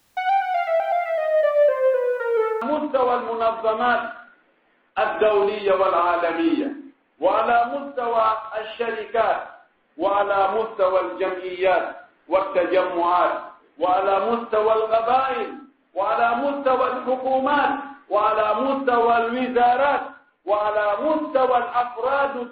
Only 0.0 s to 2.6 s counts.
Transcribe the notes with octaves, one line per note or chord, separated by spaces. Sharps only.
F#5
G5
F#5
F5
E5
G5
F5
E5
D#5
D5
C5
B4
A#4
A4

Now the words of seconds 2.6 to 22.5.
مستوى المنظمات الدولية والعالمية وعلى مستوى الشركات وعلى مستوى الجمعيات والتجمعات وعلى مستوى القبائل وعلى مستوى الحكومات وعلى مستوى الوزارات وعلى مستوى الأفراد